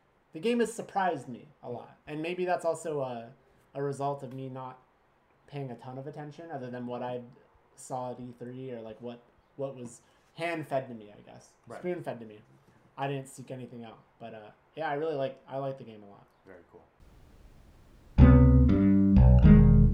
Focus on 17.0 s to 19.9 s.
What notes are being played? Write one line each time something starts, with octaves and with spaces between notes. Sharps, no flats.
C#2 C3 G3 B3
G2
B1
E1 D#3 G#3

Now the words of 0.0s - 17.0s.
the game has surprised me a lot, and maybe that's also a a result of me not paying a ton of attention, other than what I saw at E3 or like what what was hand fed to me, I guess, Right. spoon fed to me. I didn't seek anything out, but uh, yeah, I really like I like the game a lot. Very cool.